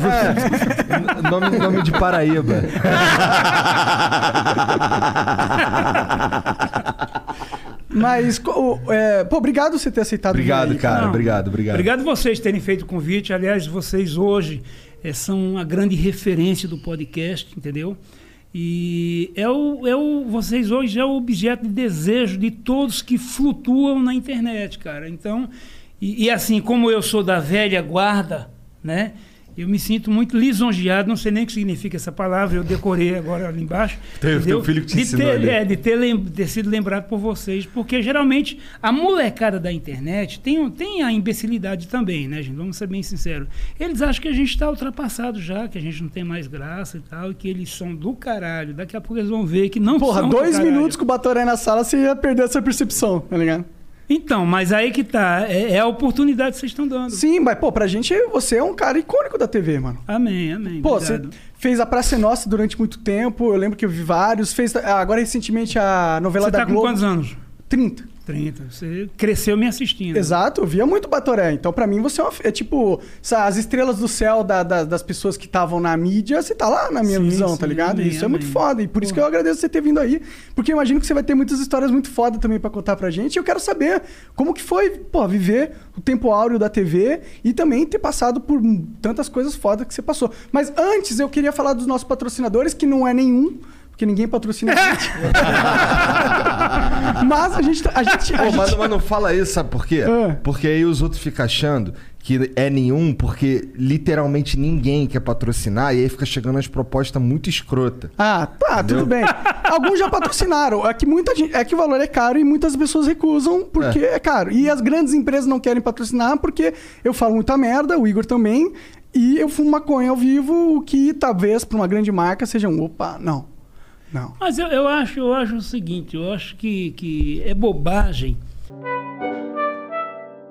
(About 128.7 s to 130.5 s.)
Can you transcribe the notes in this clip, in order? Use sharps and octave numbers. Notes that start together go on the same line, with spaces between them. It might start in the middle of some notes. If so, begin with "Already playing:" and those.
Already playing: C#3 G3
B4
A#3 D4 G4 B4 F#5
D5
E5